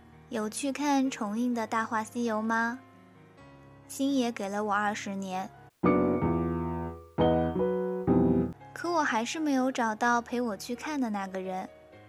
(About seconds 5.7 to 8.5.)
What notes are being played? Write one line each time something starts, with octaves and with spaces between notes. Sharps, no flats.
F#1 F#3 B3 D4 D6 C#7
E2 F4
E2 B4 D#5 F#5 G7
F#3 B4
B1 F2 B2 E3 G3